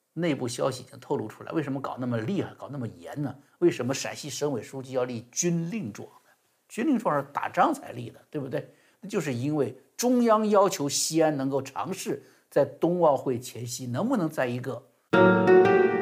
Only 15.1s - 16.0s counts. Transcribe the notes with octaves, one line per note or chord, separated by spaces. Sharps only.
A2 F#3 A#3
F#4
G4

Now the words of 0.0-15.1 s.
内部消息已经透露出来。为什么搞那么厉害、搞那么严呢？为什么陕西省委书记要立军令状呢？军令状是打仗才立的，对不对？那就是因为。中央要求西安能够尝试在冬奥会前夕，能不能在一个